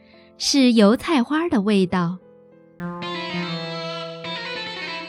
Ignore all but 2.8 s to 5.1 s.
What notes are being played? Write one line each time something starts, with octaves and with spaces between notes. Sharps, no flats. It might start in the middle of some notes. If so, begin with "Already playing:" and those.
Already playing: F3
F4
E4
F3 D#4
E4
E3
F3 E4
A#4
B4
A4
A4
F#4
D#4
E4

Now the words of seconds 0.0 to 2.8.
是油菜花的味道。